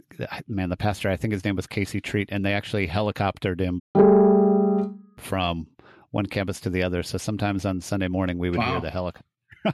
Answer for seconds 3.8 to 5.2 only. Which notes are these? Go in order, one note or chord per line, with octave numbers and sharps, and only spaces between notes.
G3 A3 G#4